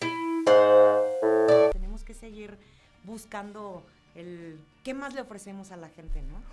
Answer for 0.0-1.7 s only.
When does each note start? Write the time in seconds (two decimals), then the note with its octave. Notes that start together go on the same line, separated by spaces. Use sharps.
0.02 E4
0.47 G#2 C5 F5 F#5
1.22 A2
1.48 A3 D5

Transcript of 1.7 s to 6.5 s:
tenemos que seguir buscando el qué más le ofrecemos a la gente, ¿no?